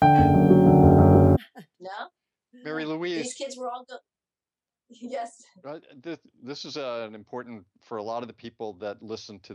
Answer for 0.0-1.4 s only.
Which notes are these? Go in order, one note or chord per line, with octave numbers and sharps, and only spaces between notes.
D3 G5
F#1
F#2
F#3
D3
F#1
F#2
F#3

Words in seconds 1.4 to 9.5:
that. No, Mary Louise, these kids were all good. Yes. This, this is uh, an important for a lot of the people that listen to